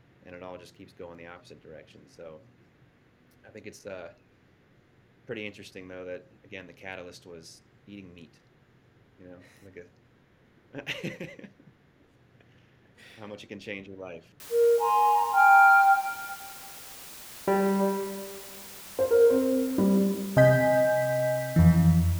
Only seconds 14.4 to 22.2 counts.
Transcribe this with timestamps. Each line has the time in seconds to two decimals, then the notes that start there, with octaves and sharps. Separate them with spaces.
14.50 A#4
14.79 G#5 A#5 C6
15.33 G5 F6
17.48 G3
18.99 C5
19.11 A#4
19.30 C4
19.78 G3
20.37 C3 D#5 G#5 G6 B6
21.56 F2 E3